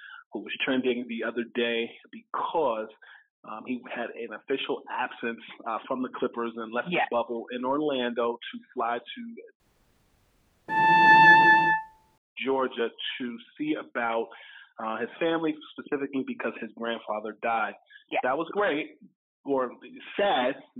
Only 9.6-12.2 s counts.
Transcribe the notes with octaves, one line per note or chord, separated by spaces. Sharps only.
A5